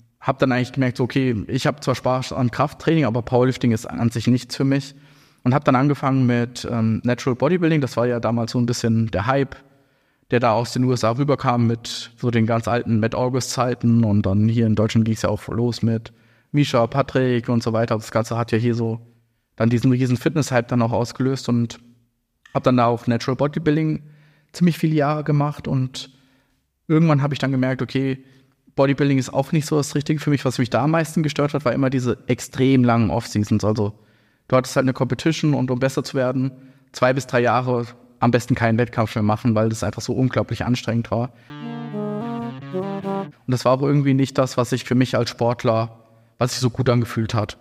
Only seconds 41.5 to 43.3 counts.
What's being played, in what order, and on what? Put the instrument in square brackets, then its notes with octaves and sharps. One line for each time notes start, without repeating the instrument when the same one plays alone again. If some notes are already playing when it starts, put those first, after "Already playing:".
Already playing: [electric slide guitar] D3
[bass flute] A#3
G#3
[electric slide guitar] C#3 [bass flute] A#3
[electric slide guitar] C3
C#3
[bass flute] F#3
[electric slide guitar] D#3 [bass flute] G3
[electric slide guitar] D3 E3 [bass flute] G3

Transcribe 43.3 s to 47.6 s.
Und das war auch irgendwie nicht das, was sich für mich als Sportler, was sich so gut angefühlt hat.